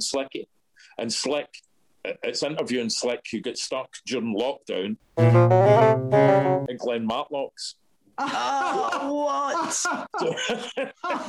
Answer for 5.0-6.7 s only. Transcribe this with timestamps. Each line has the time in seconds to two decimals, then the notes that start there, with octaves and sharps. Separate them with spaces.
5.18 A#2 E3
5.34 F3
5.50 F#3
5.60 G3
5.65 C3 G#3
5.77 A#3
5.81 A3
6.12 C#3 G#3
6.28 G3
6.44 F#3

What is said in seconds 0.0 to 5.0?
Slicky, and Slick. Uh, It's interviewing Slick who got stuck during lockdown